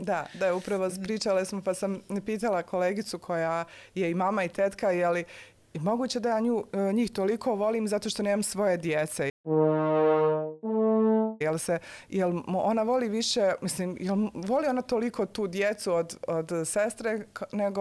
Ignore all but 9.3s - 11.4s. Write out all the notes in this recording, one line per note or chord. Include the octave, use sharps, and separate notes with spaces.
D#3
A3